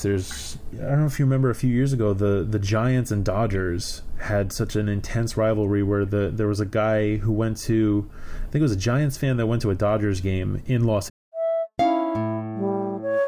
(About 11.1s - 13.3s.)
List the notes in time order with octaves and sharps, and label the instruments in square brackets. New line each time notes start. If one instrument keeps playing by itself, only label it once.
[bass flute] E5
[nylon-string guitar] C#4 D#4 F5 [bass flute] E4
[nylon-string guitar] A2
[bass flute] G3
C#5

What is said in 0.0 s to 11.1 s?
There's I don't know if you remember a few years ago the the Giants and Dodgers had such an intense rivalry where the there was a guy who went to I think it was a Giants fan that went to a Dodgers game in Los